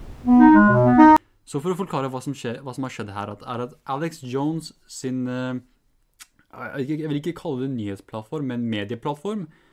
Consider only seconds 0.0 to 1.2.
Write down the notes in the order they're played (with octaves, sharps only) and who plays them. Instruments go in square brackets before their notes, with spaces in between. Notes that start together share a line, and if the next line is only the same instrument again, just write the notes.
[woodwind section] B3
D#4
G#3
B2
B3
D#4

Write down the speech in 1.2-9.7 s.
Så for å forklare hva som, skjer, hva som har skjedd her, at, er at Alex Jones sin uh, jeg vil ikke kalle det nyhetsplattform, men medieplattform.